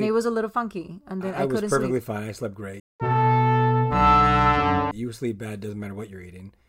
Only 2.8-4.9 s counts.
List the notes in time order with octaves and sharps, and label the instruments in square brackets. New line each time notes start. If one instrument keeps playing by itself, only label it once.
[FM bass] B2 [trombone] A4
[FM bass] B1 [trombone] D3 [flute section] A5 E6
[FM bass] F#2